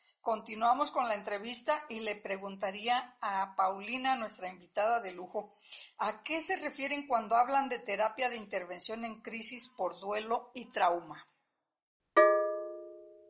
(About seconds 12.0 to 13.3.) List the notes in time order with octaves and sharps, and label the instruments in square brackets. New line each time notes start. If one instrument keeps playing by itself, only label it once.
[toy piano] F4 G#4 A4 D#5